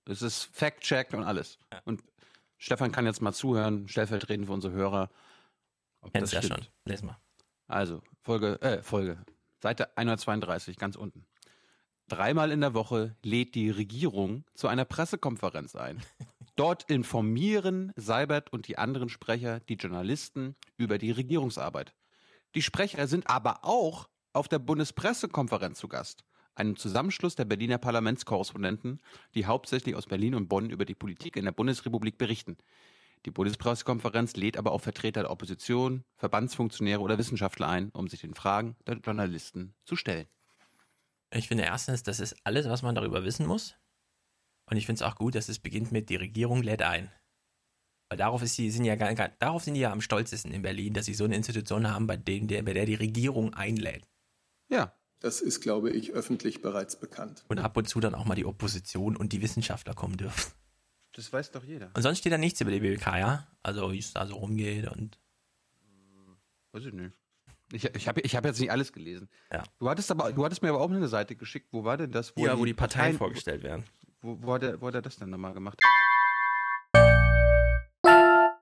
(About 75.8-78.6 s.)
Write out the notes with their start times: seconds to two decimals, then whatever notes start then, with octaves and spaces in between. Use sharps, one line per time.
75.81 B5 C#6 G6 A6 C7
76.94 A#1 D5 G6 C#7
78.04 F4 E5 A5 F6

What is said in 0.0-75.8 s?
Es ist Fact-Check und alles. Und Stefan kann jetzt mal zuhören, stellvertretend für unsere Hörer. Ob Kennst das ja stimmt. schon. Lies mal. Also, Folge, äh, Folge. Seite 132, ganz unten. Dreimal in der Woche lädt die Regierung zu einer Pressekonferenz ein. Dort informieren Seibert und die anderen Sprecher die Journalisten über die Regierungsarbeit. Die Sprecher sind aber auch auf der Bundespressekonferenz zu Gast, einem Zusammenschluss der Berliner Parlamentskorrespondenten, die hauptsächlich aus Berlin und Bonn über die Politik in der Bundesrepublik berichten. Die Bundespressekonferenz lädt aber auch Vertreter der Opposition, Verbandsfunktionäre oder Wissenschaftler ein, um sich den Fragen der Journalisten zu stellen. Ich finde erstens, das ist alles, was man darüber wissen muss. Und ich finde es auch gut, dass es beginnt mit, die Regierung lädt ein. Weil darauf, ist sie, sind ja, gar- darauf sind die ja am stolzesten in Berlin, dass sie so eine Institution haben, bei, denen, der, bei der die Regierung einlädt. Ja. Das ist, glaube ich, öffentlich bereits bekannt. Und ab und zu dann auch mal die Opposition und die Wissenschaftler kommen dürfen. Das weiß doch jeder. Und sonst steht da nichts über die BBK, ja? Also wie es da so rumgeht und. Weiß ich nicht. Ich, ich habe ich hab jetzt nicht alles gelesen. Ja. Du hattest aber, du hattest mir aber auch eine Seite geschickt. Wo war denn das? Ja, wo die Parteien vorgestellt werden. Wo, wo, hat er, wo hat er das denn nochmal gemacht?